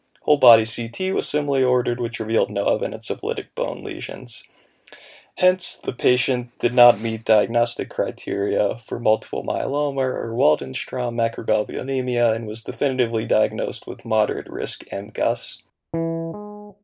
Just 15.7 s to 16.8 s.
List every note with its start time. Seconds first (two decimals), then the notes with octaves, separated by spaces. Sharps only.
15.94 E3
16.34 G#3